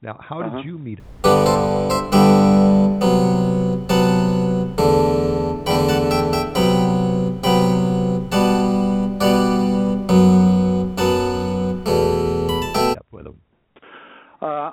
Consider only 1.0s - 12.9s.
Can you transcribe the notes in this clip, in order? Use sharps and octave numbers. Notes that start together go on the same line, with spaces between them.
G2 D3 G3 B3 G4 B4
A4 C5
C5 E5
G2 D3 G3 B3 E5 G5
C3 F#3 B3
C3 F#3 B3 F#5 A5
E2 D3 A3
E2 D3 A3 G5 B5
F#5 A5
E5 G5
E5 G5
C3 F#3 B3 G5 B5
C3 F#3 B3 G5 B5
B2 G3 B3 F#5 A5
B2 G3 B3 D5 F#5
F#2 F#3 B3
F#2 F#3 B3 F#5 A5
E2 B2 A3
B5
A5
B2 A3 E5 G5